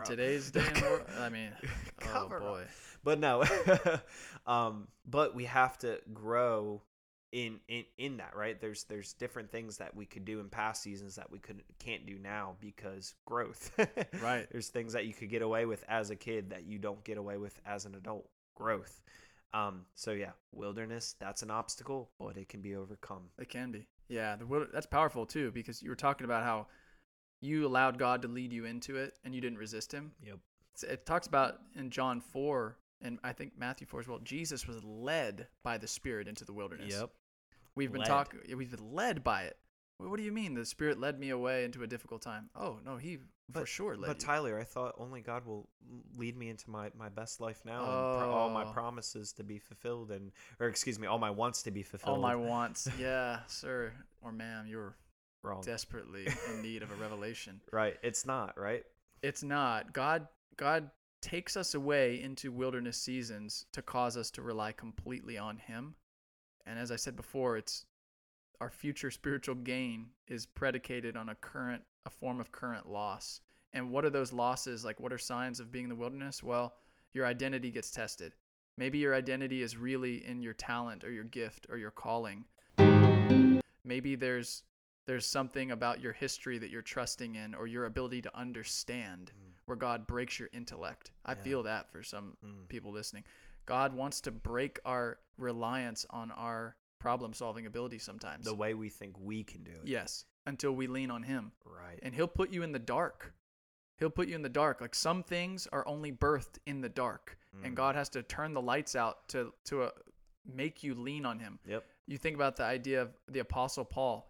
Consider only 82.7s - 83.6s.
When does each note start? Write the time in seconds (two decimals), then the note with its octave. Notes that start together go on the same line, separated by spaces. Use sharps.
82.78 G#2 D#3 F#3 G4
83.03 F#4
83.30 C4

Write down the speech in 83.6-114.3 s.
Maybe there's there's something about your history that you're trusting in or your ability to understand where God breaks your intellect. I Yeah. feel that for some Mm. people listening. God wants to break our reliance on our problem solving ability sometimes. The way we think we can do it. yes, until we lean on Him. Right. And He'll put you in the dark. He'll put you in the dark. Like some things are only birthed in the dark, Mm. and God has to turn the lights out to to uh, make you lean on Him. Yep. You think about the idea of the Apostle Paul.